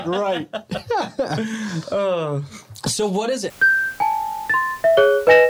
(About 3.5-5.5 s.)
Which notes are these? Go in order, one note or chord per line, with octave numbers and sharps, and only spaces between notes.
G6
G#5 A5
C6 A6
E5
G#4 C#5 F#6 G7
B4 D#5 G#5 A#6 E7